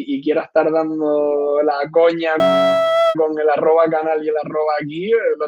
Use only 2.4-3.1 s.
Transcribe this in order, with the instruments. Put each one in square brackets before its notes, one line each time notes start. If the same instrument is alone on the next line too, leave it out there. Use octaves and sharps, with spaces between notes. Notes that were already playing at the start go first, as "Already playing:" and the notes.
Already playing: [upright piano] C#3 F#3 C#4 [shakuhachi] E5